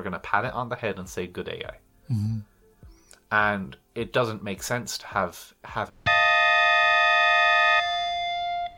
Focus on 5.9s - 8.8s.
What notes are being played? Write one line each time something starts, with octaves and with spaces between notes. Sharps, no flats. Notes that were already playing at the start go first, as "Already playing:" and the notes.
D#5 F5 A5